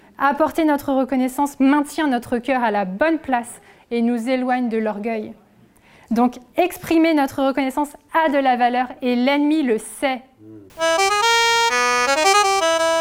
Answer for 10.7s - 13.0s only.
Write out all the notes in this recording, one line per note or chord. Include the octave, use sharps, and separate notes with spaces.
E4
G4
G#4
A#4
B3
C#4
D#4
G4
G#4
G4
E4
E4